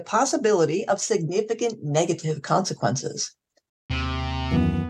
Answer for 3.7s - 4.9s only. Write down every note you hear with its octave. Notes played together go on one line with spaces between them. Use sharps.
D#2 C3
F#2 D#3 E3 B3